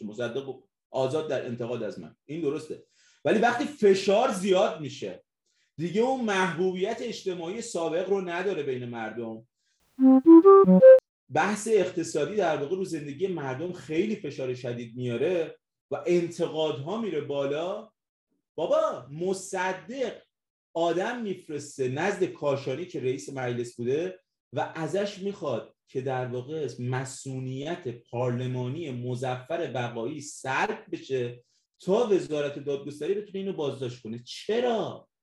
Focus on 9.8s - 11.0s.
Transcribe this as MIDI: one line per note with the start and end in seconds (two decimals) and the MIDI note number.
10.00 10.18 60
10.26 10.38 64
10.44 10.65 67
10.66 10.78 54
10.81 10.92 72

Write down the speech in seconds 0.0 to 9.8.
مصدق آزاد در انتقاد از من. این درسته. ولی وقتی فشار زیاد میشه دیگه اون محبوبیت اجتماعی سابق رو نداره بین مردم.